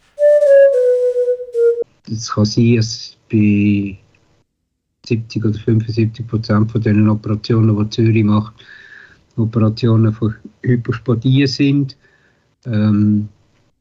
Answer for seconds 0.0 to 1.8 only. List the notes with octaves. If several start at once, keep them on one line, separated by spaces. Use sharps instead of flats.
D5
D5
C#5
B4
A#4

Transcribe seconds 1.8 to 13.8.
es kann sein, dass bei 70 oder 75 Prozent von den Operationen, die Zürich macht, Operationen von Hypospadie sind. Ähm,